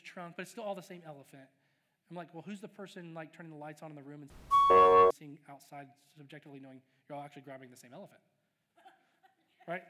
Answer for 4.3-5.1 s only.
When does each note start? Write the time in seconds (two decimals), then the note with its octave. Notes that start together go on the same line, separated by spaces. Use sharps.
4.51 C#6
4.70 F#2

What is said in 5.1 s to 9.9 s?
seeing outside subjectively knowing you're all actually grabbing the same elephant? right?